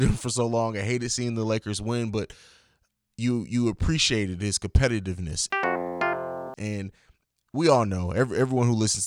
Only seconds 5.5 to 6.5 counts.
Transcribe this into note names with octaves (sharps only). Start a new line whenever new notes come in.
G4
F2 F#4
C3 F4